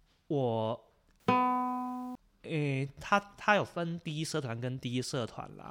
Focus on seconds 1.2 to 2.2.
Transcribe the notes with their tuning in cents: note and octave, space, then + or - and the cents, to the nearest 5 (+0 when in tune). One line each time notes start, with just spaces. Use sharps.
B3 +25